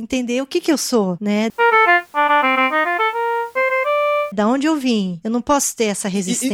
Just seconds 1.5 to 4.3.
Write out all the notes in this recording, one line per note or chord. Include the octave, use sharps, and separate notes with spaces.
A#4
A4
F4
D4
D4
C4
C4
D#4
F4
A4
A#4
C5
C5
D5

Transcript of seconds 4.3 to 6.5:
Da onde eu vim. Eu não posso ter essa resistência.